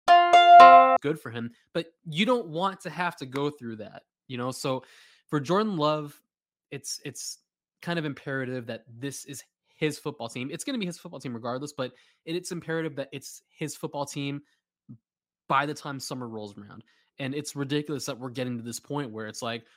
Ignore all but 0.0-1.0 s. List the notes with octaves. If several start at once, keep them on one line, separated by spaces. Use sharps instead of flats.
F4
F5
C4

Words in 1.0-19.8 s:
good for him, but you don't want to have to go through that, you know. So for Jordan Love, it's it's kind of imperative that this is his football team. It's going to be his football team regardless, but it's imperative that it's his football team by the time summer rolls around. And it's ridiculous that we're getting to this point where it's like,